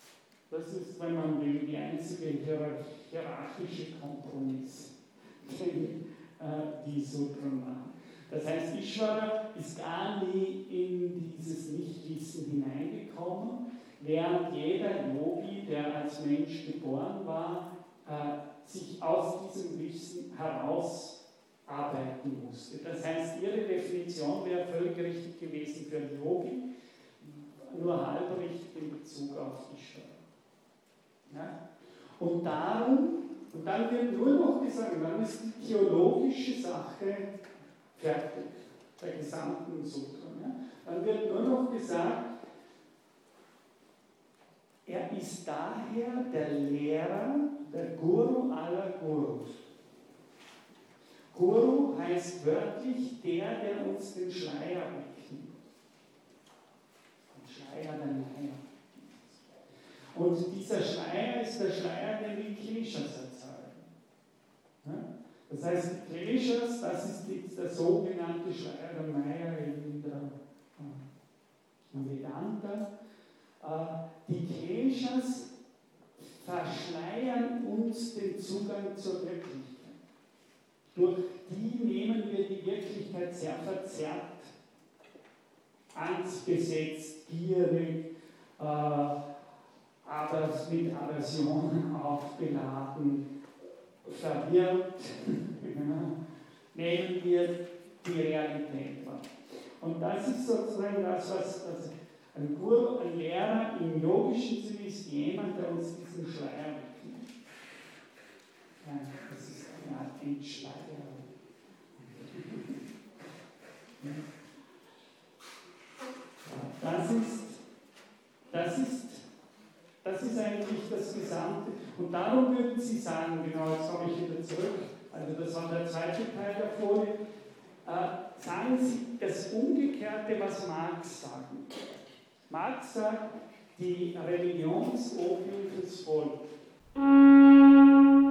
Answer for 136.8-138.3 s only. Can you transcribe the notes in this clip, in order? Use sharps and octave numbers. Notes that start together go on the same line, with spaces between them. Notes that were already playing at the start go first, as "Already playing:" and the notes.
C#4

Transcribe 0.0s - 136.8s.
Das ist, wenn man will, die einzige hierarchische Kompromiss, den äh, die Sutren machen. Das heißt, Ishvara ist gar nie in dieses Nichtwissen hineingekommen, während jeder Yogi, der als Mensch geboren war, äh, sich aus diesem Wissen herausarbeiten musste. Das heißt, ihre Definition wäre völlig richtig gewesen für einen Yogi, nur halb richtig in Bezug auf Ishvara. Ja? Und darum, und dann wird nur noch gesagt, dann ist die theologische Sache fertig, der gesamten Sutra. Ja? Dann wird nur noch gesagt, er ist daher der Lehrer, der Guru aller Gurus. Guru heißt wörtlich der, der uns den Schleier wegnimmt. Den Schleier der Meier. Und dieser Schleier ist der Schleier, den die Klishas erzeugen. Das heißt, die Klishas, das ist jetzt der sogenannte Schleier der Meier in der äh, Vedanta. Äh, die Kleshas verschleiern uns den Zugang zur Wirklichkeit. Durch die nehmen wir die Wirklichkeit sehr verzerrt, angstbesetzt, gierig, äh, aber mit Aversionen aufgeladen, verwirrt, nehmen wir die Realität wahr. Und das ist sozusagen das, was also ein Guru, ein Lehrer im yogischen Sinne ist jemand, der uns diesen Schleier wegnimmt. Ja, das ist eine Art Entschleierung. Das ist, das ist das ist eigentlich das Gesamte. Und darum würden Sie sagen, genau, jetzt komme ich wieder zurück, also das war der zweite Teil der Folie, äh, sagen Sie das Umgekehrte, was Marx sagt. Marx sagt, die Religion ist Opium fürs Volk.